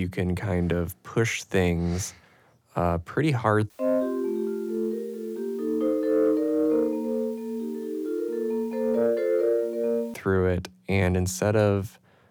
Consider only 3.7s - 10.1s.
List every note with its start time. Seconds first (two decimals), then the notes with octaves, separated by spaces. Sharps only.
3.79 C4 C5 D#5
4.01 F4 G4
4.24 A3
4.36 G4
4.47 F4
4.68 A3 A4
4.91 A3 G4 A#4
5.14 F4 A4
5.36 A#3 G4
5.59 D#4 A4
5.81 D#4 A4 C5
6.03 D#4 A4 C5
6.26 D#4
6.37 A#4 D5
6.48 D#4
6.66 A#4
6.70 A#3 A4 C5
6.93 A#3
7.04 A4 C5
7.15 A#3
7.37 A#3 A4
7.60 D#4 G4
7.75 A4
7.82 D#4 G4
8.05 F4 A4
8.18 A#4
8.28 A#3 A4
8.50 A#3
8.72 A#3 A4 C5
8.94 F4 A#4 D5
9.17 F4 A4 C5
9.39 F4 A#4 D5
9.62 A#3
9.73 A#4 D5
9.84 A#3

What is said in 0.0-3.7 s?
you can kind of push things uh, pretty hard